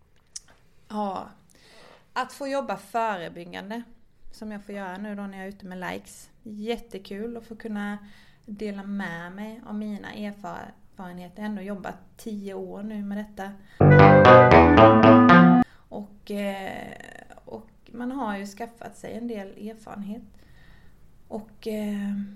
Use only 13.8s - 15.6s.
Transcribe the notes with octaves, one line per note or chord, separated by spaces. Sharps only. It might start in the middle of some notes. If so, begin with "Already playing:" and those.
Already playing: G1
B4
G2
C5
B2 C5
B4
E2
D4
A2 C4
B3
A3
A2 B3
F3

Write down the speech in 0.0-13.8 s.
Ja. Att få jobba förebyggande. Som jag får göra nu då när jag är ute med likes. Jättekul att få kunna dela med mig av mina erfarenheter. Jag har ändå jobbat tio år nu med detta.